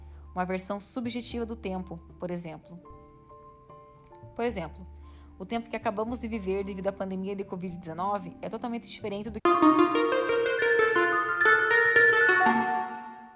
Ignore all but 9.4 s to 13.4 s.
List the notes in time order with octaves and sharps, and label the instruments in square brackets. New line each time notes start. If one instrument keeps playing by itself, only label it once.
[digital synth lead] F4 [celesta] D#6
[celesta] C#6
[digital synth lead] D#4 [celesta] D#6
[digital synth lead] F4
A#4
C5
A#4
[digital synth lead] C5 [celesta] F#6
[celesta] A6
[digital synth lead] A#4
[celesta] A6
[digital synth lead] A4
[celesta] A6
[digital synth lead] F4 [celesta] F#6
[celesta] D#6
F6
A6
[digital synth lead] A4 [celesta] F#6
[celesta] A6
[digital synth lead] A#4 [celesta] A#6
[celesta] A#6
[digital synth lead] A#4 [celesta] A6
[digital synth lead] A4
[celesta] F#6
[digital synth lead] F#4
[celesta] F#5
[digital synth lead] A#3 [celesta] A5